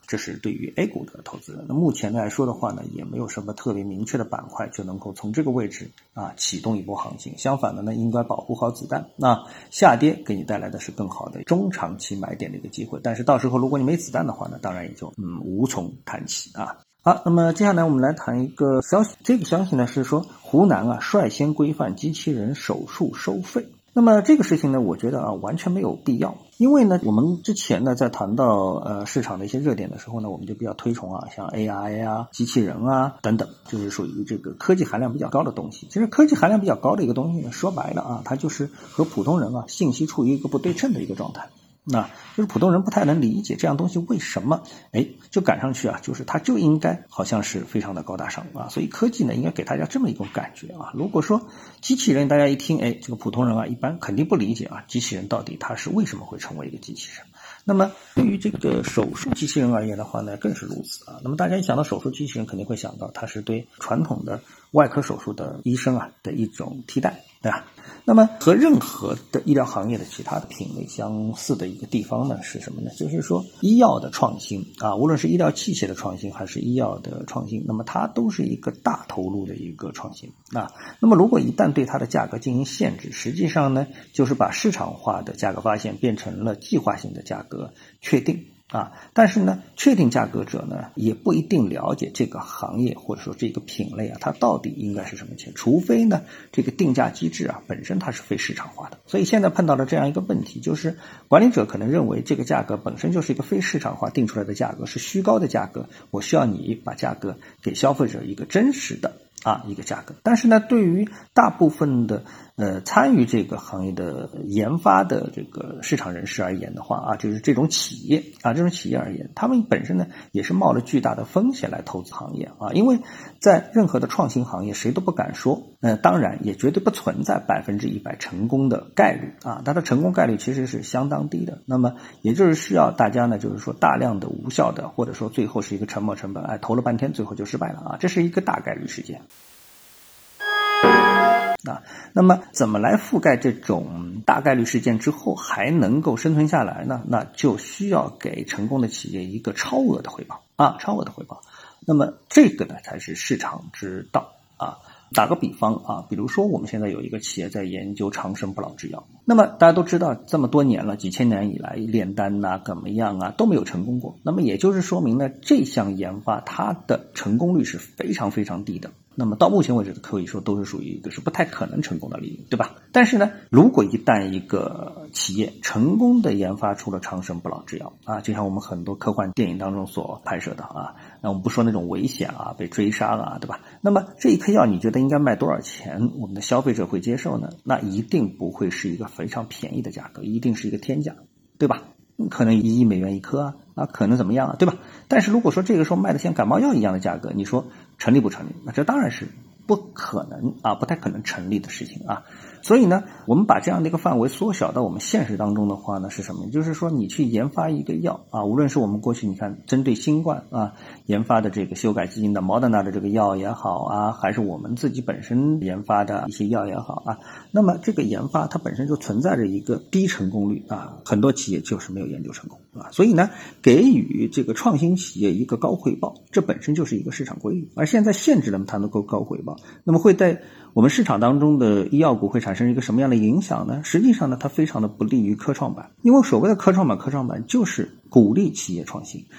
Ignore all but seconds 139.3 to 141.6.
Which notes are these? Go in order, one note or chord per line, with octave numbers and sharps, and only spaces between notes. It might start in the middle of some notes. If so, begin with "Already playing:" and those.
G#4 G#6
G3 A#3 F#4
F5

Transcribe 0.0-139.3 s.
这是对于 A 股的投资人。那目前来说的话呢，也没有什么特别明。确的板块就能够从这个位置啊启动一波行情，相反的呢，应该保护好子弹。那下跌给你带来的是更好的中长期买点的一个机会，但是到时候如果你没子弹的话呢，当然也就嗯无从谈起啊。好，那么接下来我们来谈一个消息，这个消息呢是说湖南啊率先规范机器人手术收费。那么这个事情呢，我觉得啊完全没有必要，因为呢，我们之前呢在谈到 呃市场的一些热点的时候呢，我们就比较推崇啊，像 AI 啊、机器人啊等等，就是属于这个科技含量比较高的东西。其实科技含量比较高的一个东西呢，说白了啊，它就是和普通人啊信息处于一个不对称的一个状态。那就是普通人不太能理解这样东西为什么哎就赶上去啊？就是它就应该好像是非常的高大上啊，所以科技呢应该给大家这么一种感觉啊。如果说机器人，大家一听哎，这个普通人啊一般肯定不理解啊，机器人到底它是为什么会成为一个机器人？那么对于这个手术机器人而言的话呢，更是如此啊。那么大家一想到手术机器人，肯定会想到它是对传统的外科手术的医生啊的一种替代。对吧？那么和任何的医疗行业的其他的品类相似的一个地方呢，是什么呢？就是说医药的创新啊，无论是医疗器械的创新还是医药的创新，那么它都是一个大投入的一个创新啊。那么如果一旦对它的价格进行限制，实际上呢，就是把市场化的价格发现变成了计划性的价格确定。啊，但是呢，确定价格者呢也不一定了解这个行业或者说这个品类啊，它到底应该是什么钱？除非呢，这个定价机制啊本身它是非市场化的。所以现在碰到了这样一个问题，就是管理者可能认为这个价格本身就是一个非市场化定出来的价格，是虚高的价格。我需要你把价格给消费者一个真实的。啊，一个价格，但是呢，对于大部分的呃参与这个行业的研发的这个市场人士而言的话啊，就是这种企业啊，这种企业而言，他们本身呢也是冒着巨大的风险来投资行业啊，因为在任何的创新行业，谁都不敢说，呃，当然也绝对不存在百分之一百成功的概率啊，它的成功概率其实是相当低的。那么也就是需要大家呢，就是说大量的无效的，或者说最后是一个沉没成本，哎，投了半天最后就失败了啊，这是一个大概率事件。